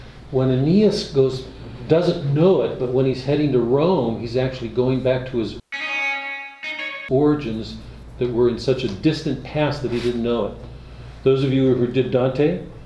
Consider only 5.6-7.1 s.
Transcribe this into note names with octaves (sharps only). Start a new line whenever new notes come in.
C#4
D#4
C#4
D#4
C#5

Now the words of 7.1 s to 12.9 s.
origins that were in such a distant past that he didn't know it. Those of you who did Dante,